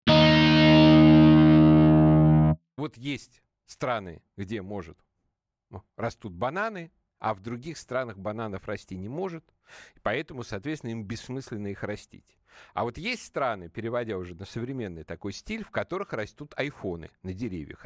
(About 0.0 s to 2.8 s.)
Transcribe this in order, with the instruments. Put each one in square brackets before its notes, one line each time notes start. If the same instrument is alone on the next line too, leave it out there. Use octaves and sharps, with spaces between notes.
[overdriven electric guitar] D#2 D#4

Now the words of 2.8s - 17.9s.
вот есть страны, где может ну, растут бананы, а в других странах бананов расти не может, поэтому, соответственно, им бессмысленно их растить. А вот есть страны, переводя уже на современный такой стиль, в которых растут айфоны на деревьях.